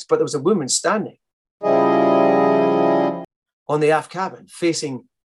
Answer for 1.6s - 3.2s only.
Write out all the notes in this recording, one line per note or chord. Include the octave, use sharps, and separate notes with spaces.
C#3 F3 G3 E4 G#4 D#5